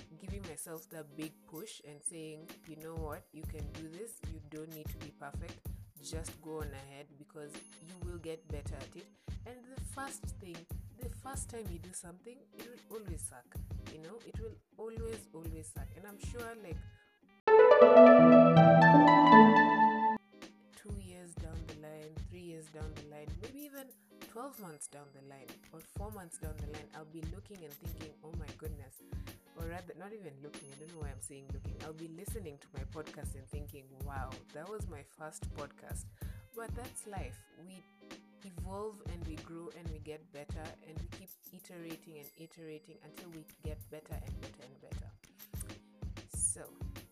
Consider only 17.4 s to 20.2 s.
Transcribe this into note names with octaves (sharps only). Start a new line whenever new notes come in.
A4
B4
D5
B3 E5
E5
D5
E3
E5
E3 G5
A5
D4
B5
B5
A3 A5
A5